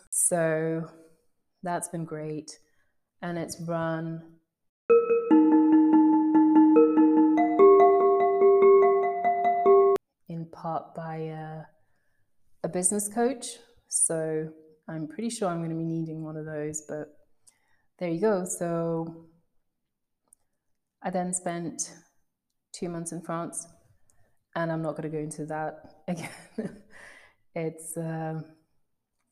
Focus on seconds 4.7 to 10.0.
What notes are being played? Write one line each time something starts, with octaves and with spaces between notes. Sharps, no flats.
A#4
A#4
D#4
D#4
D#4
D#4
D#4
D#4
D#4
A#4
D#4
D#4
F5
G4
F5
G4
F5
G4
G4
F5
F5
F5
F5
G4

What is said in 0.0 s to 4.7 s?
So that's been great. And it's run